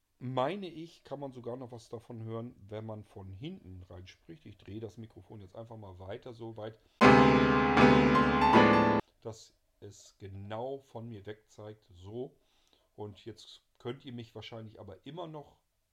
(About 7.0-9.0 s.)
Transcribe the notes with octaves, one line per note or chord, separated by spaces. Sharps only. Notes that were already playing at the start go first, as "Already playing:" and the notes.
D2 C3 G#3 B3 C6
D2 C3 G#3 B3
C6
A5
A2 F3 G#3 B3 D4 B5
A5